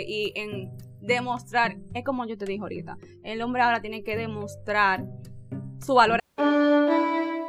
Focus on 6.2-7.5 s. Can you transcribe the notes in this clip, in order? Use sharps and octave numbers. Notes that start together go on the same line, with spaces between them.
D4
E4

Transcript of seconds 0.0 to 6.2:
y en demostrar, es como yo te dije ahorita, el hombre ahora tiene que demostrar su valor